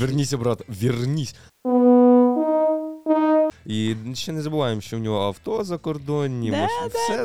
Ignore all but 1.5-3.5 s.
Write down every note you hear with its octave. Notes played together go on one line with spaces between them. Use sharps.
B3
D#4
D#4